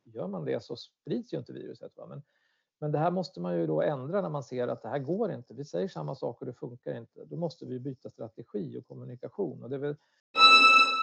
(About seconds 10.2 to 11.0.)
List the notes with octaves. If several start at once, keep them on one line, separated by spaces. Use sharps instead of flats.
E6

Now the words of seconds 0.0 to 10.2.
Gör man det så sprids ju inte viruset. Va? Men, men det här måste man ju då ändra när man ser att det här går inte. Vi säger samma sak och det funkar inte. Då måste vi byta strategi och kommunikation och det är väl,